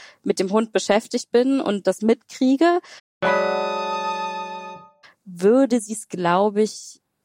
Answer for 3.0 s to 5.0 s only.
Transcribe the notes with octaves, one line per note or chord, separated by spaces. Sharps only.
F#3 G#3 D5 F#5 A5 B5 D#6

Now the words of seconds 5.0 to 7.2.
würde sie es, glaube ich,